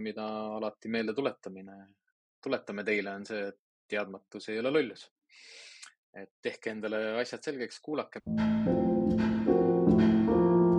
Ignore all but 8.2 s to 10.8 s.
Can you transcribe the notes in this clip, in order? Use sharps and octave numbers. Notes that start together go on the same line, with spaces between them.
A1
A2 F#3 C4 F4
A2
F3 C4 F#4 A#4
A2
F3 A#3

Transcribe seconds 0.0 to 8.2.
mida alati meelde tuletamine, tuletame teile, on see, et teadmatus ei ole lollus. et tehke endale asjad selgeks, kuulake